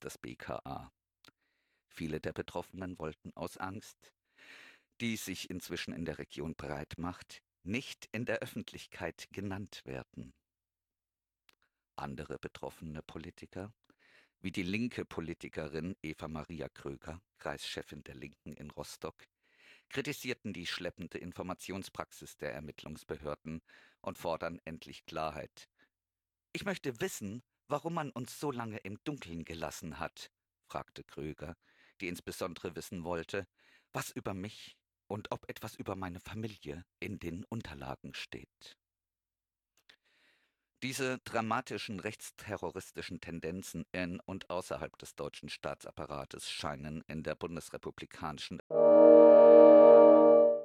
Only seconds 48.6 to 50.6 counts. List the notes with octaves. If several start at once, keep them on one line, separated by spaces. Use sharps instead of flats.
D#3 A#3 D#4 G#4 D5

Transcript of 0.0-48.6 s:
des BKA. Viele der Betroffenen wollten aus Angst, die sich inzwischen in der Region breit macht, nicht in der Öffentlichkeit genannt werden. Andere betroffene Politiker, wie die linke Politikerin Eva Maria Kröger, Kreischefin der Linken in Rostock, kritisierten die schleppende Informationspraxis der Ermittlungsbehörden und fordern endlich Klarheit. Ich möchte wissen, warum man uns so lange im Dunkeln gelassen hat, fragte Kröger, die insbesondere wissen wollte, was über mich und ob etwas über meine Familie in den Unterlagen steht. Diese dramatischen rechtsterroristischen Tendenzen in und außerhalb des deutschen Staatsapparates scheinen in der bundesrepublikanischen